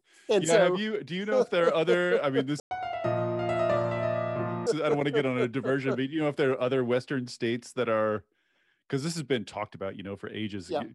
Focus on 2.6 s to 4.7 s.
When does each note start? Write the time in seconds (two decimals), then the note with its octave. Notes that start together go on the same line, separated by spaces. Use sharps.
2.71 F#5
2.83 F5
2.93 E5
3.04 A#2 F3 D#5
3.39 F5
3.49 E5
3.59 D#5
3.69 A#2 F3 D5
3.91 E5
4.03 D#5
4.36 A#2 F3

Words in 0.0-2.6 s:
and yeah, so, have you do you know if there are other I mean this